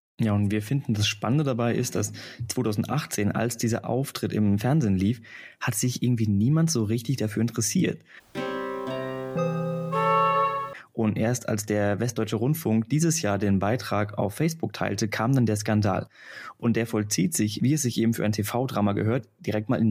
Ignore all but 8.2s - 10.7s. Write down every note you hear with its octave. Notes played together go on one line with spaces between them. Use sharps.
G3 C4 C#5
C3 A#5
E3 C5 D#6
A4 C#5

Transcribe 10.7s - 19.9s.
Und erst als der Westdeutsche Rundfunk dieses Jahr den Beitrag auf Facebook teilte, kam dann der Skandal. Und der vollzieht sich, wie es sich eben für ein TV-Drama gehört, direkt mal in